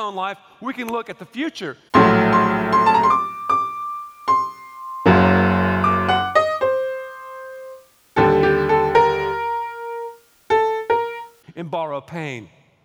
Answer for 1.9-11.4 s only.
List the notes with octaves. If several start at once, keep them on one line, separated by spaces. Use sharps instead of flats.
A#1 A2 F#3 A3 C6
C6
C6
A5
A#5
C6
D6
D6
C6
F#1 F#2 F#3 A#3
D6
F#5
D#5
C5
D#2 D3 G3 A4
G4
A4
A#4
A4
A#4